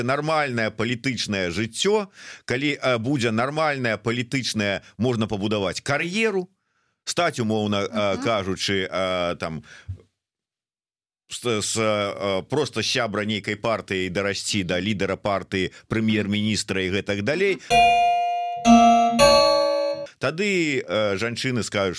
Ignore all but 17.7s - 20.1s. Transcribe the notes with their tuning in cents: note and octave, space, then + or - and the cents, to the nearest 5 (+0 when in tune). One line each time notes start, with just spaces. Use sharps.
B4 -25 F5 +10
A#3 +0 E5 +0
D#4 +20 C#5 +45 A5 -35